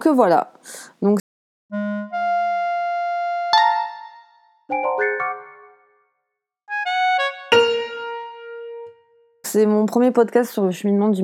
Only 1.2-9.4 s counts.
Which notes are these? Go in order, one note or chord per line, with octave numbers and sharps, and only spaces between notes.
G#3
F5
A5 A#5
D4 C5 G5 G#5 D7
C5 D5 F#5 A5 A#5 C6
G#4 F#6 G6 A6 C7 C#7
F#5 C#6 D6 F6 C#7
G#5
F#5
C#5
A#4 F7